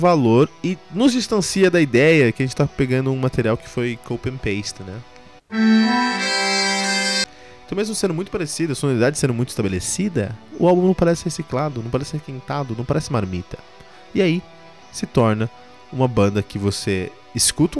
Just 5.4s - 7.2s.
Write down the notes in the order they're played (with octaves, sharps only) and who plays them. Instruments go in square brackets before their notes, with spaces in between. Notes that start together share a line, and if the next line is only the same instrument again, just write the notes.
[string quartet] A3 [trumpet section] F#4 A4 E5 G5
[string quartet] B3
[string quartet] G3 [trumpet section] E4 G4 C5 E5
[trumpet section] B3 F#4 C5 G5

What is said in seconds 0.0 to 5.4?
valor e nos distancia da ideia que a gente está pegando um material que foi copy and paste, né?